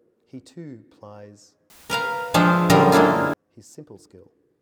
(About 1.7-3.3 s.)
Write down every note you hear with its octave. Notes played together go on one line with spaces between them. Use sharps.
A#4 B4 F5 A#5
F3 G#3 D4 F4 C5 E5
F#2 D3 G3 F4 A#4 D#5
G#3 A#3 D4 E4 F4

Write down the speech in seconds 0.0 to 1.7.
he too plies